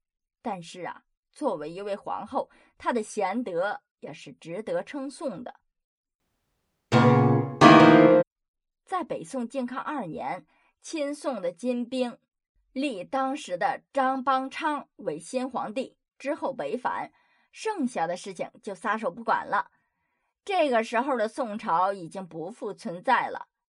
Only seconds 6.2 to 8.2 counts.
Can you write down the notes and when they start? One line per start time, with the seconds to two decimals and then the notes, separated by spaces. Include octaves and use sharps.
6.92 A#2 C#3 B3
7.61 D2 D#3 E3 A#3 G4
7.80 F3